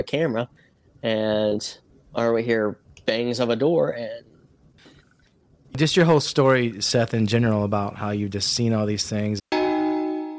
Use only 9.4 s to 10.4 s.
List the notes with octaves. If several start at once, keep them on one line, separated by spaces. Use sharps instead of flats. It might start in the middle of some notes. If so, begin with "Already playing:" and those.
D#4 F#4 D#5 G5 G#5 A#5